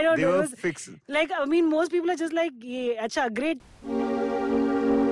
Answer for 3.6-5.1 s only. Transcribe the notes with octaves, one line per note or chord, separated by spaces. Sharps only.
A#3 C#4 G4 A#4